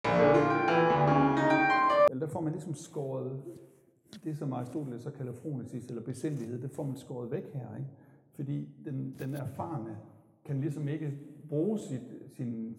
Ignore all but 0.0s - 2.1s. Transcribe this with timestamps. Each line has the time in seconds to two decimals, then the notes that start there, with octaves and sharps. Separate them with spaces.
0.04 A#1
0.19 D3
0.34 F4
0.50 G5
0.68 E3
0.90 D2
1.07 C#3
1.37 D#4
1.50 G5
1.70 C6
1.90 D5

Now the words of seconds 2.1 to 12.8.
eller der får man ligesom skåret det, som Aristoteles så kalder fronesis, eller besindighed, det får man skåret væk her. Ikke? Fordi den, den erfarne kan ligesom ikke bruge sit, sin,